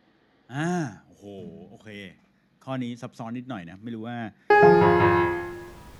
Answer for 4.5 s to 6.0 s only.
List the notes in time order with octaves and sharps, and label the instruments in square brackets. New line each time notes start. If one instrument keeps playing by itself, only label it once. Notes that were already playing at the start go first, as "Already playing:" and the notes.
Already playing: [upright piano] G#4
F3
F2
F2